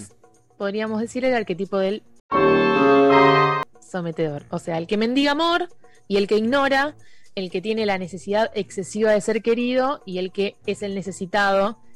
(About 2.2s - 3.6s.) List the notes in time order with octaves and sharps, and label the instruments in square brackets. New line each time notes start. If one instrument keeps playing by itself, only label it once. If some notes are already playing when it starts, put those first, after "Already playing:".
[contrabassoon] D#1 [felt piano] G4 C#5 C#6 [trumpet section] A4 C5
[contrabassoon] C#3
[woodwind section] D3 G4 C6 [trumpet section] C5 D#5 [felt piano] A#5 E6